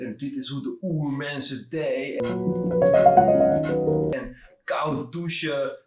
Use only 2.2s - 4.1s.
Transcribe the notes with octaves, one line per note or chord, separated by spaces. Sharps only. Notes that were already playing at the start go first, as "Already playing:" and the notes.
Already playing: A#2 B4
F#3
A#1
A#1
B4
C#3 C#5
D#5
F#3
F5
C#2 F#5
D#5
C#4
D#5
D#3 D#5
F#3 B4
D#2 A#4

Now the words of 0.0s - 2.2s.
En dit is hoe de oermensen deden.